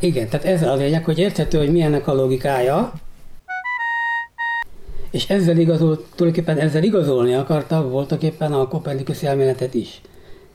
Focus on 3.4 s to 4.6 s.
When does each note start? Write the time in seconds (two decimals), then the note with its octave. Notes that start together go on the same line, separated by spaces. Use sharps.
3.49 F#5
3.65 B5
3.79 A#5
4.39 A#5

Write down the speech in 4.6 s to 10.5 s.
és ezzel igazol, tulajdonképpen ezzel igazolni akarta voltak éppen a Kopernikus elméletet is.